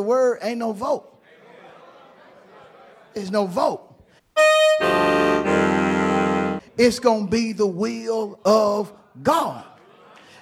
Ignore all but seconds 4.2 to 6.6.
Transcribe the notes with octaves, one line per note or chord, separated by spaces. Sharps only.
D#5
D2 G2 F3 A3 G4 D#5
F2 D#3 G3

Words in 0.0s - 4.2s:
word, ain't no vote. There's no vote.